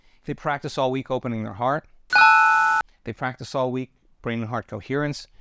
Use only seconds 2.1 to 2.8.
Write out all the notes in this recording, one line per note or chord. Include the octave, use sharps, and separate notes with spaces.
G#5 A5 E6 F#6